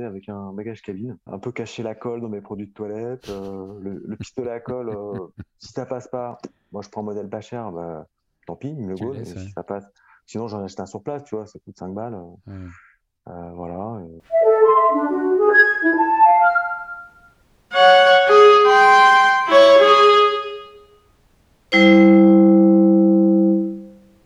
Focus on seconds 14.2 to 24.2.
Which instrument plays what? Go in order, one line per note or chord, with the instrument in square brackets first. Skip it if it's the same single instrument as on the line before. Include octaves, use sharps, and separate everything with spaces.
[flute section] E5
A4
C6
E5
D4
F#4
G#4
G#6
E4
A5
F5
F6
[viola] C#5 F#5
G#4
G5 C6
E4 C#5
G#4
[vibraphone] G3 E4 C5